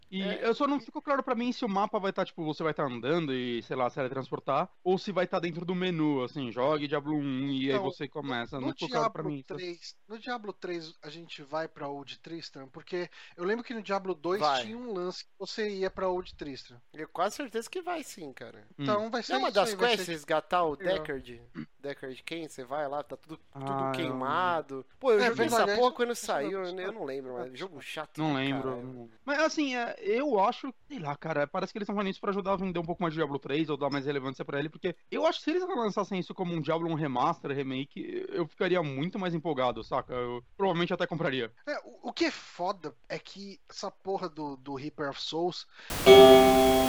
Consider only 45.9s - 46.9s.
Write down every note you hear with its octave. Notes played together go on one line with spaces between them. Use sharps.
C3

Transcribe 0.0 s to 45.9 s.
E é. eu só não fico claro para mim se o mapa vai estar, tá, tipo, você vai estar tá andando e, sei lá, se transportar, ou se vai estar tá dentro do menu, assim, jogue Diablo 1 e então, aí você começa. No, não ficou claro pra mim. 3, no Diablo 3 a gente vai pra Old Tristram, porque eu lembro que no Diablo 2 vai. tinha um lance que você ia pra Old Tristram. Eu quase certeza que vai sim, cara. Então hum. vai ser. Não, uma das quests, ser... resgatar o Deckard. Deckard quem? Você vai lá, tá tudo, tudo ah, queimado. Pô, eu é, joguei essa porra quando saiu, eu não lembro, mas jogo chato. Não lembro. Mas assim, é, eu acho, sei lá, cara, parece que eles estão fazendo isso pra ajudar a vender um pouco mais de Diablo 3 ou dar mais relevância pra ele, porque eu acho que se eles lançassem isso como um Diablo, um remaster, remake, eu ficaria muito mais empolgado, saca? Eu provavelmente até compraria. É, o, o que é foda é que essa porra do, do Reaper of Souls